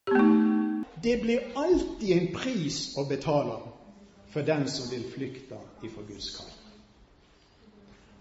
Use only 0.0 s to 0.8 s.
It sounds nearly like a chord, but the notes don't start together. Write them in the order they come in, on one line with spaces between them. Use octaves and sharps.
G4 B3 A3 D#4